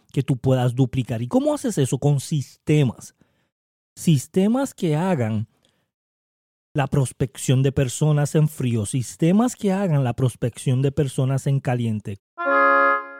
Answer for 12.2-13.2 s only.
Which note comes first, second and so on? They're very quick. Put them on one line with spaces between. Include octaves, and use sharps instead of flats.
F4 C#4 G#4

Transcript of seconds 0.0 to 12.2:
que tú puedas duplicar. ¿Y cómo haces eso? Con sistemas. sistemas que hagan la prospección de personas en frío, sistemas que hagan la prospección de personas en caliente,